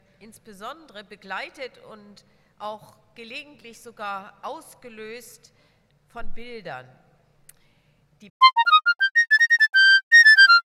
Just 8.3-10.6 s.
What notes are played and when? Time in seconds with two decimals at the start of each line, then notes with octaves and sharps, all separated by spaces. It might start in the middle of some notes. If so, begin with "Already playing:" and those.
8.42 C6
8.57 A#5
8.66 F6
8.71 D#6
8.86 F6
9.01 G6
9.16 A#6
9.31 A6
9.40 A#6
9.50 A#6
9.60 A6
9.74 G6
10.12 A#6
10.25 A6
10.37 G6
10.48 F6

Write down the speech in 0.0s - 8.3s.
insbesondere begleitet und auch gelegentlich sogar ausgelöst von Bildern. Die